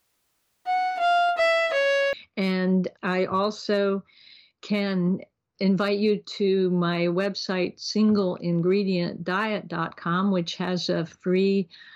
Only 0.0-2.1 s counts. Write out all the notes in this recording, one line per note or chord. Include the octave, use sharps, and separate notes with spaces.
F#5
F5
E5
C#5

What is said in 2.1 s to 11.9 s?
And I also can invite you to my website, singleingredientdiet.com, which has a free